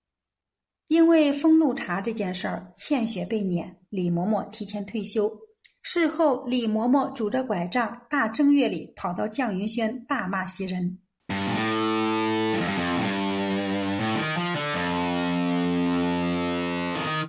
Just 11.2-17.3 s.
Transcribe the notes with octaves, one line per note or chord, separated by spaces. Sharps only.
G2
A#2
A2
G2
F2
G2
F2
A2
G2
A2
D3
D#3
F3
D3
F2
D#3